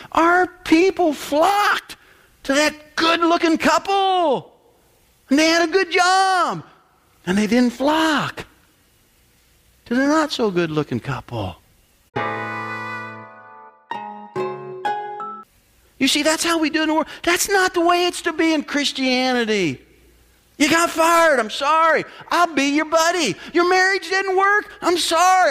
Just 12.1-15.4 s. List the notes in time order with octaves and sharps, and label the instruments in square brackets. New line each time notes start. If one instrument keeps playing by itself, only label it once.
[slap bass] A2 [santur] A3 B3 D4 [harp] G#4 C5 C#7 [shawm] B4
[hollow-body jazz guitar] G#3 A#5
[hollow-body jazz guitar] C#3 G#3 C5 [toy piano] F#4
[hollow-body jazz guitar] G#4 F#5 G#5
[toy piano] E6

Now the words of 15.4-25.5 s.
You see, that's how we do it in the world. That's not the way it's to be in Christianity. You got fired. I'm sorry. I'll be your buddy. Your marriage didn't work. I'm sorry.